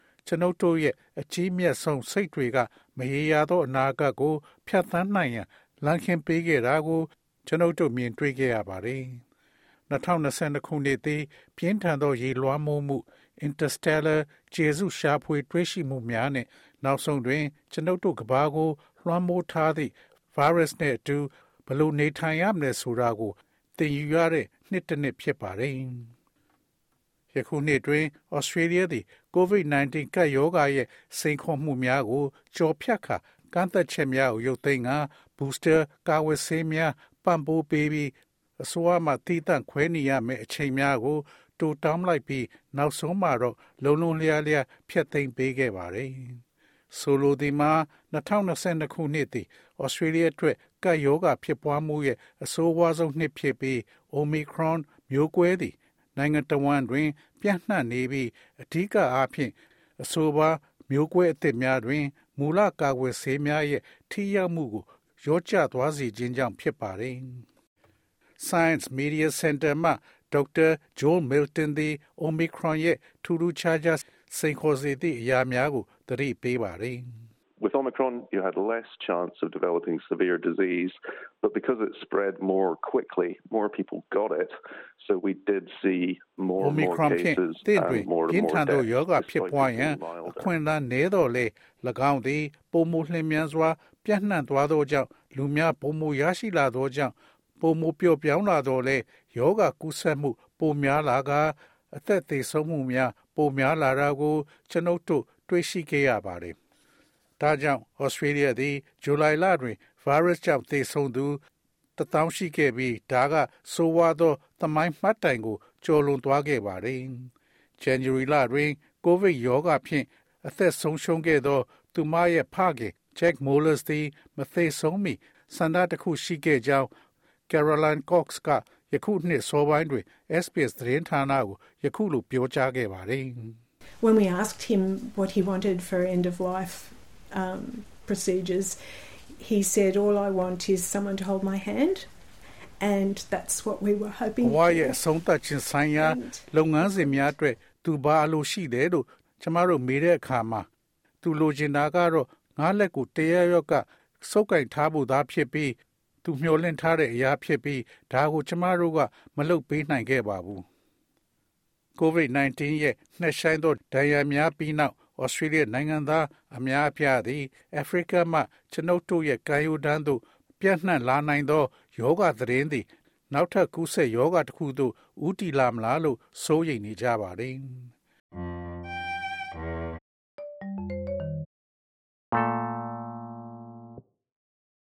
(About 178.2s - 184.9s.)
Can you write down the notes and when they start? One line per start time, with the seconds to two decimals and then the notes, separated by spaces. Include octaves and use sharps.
178.32 F2
178.86 G5
179.55 E2
180.38 D5
180.61 G3
180.78 F2
180.90 C5
181.07 C#5
181.20 D#3
182.32 A#2 A3 A4